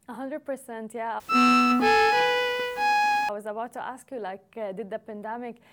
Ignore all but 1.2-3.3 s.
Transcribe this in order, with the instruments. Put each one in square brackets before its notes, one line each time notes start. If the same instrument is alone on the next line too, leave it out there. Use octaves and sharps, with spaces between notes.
[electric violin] B3 E6
A4 G#5
B4
G#5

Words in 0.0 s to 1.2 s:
100% yeah.